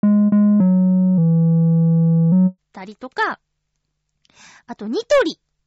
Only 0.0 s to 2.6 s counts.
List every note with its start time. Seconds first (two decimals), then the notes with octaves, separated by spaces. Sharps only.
0.03 G#3
0.32 G#3
0.60 F#3
1.18 E3
2.32 F#3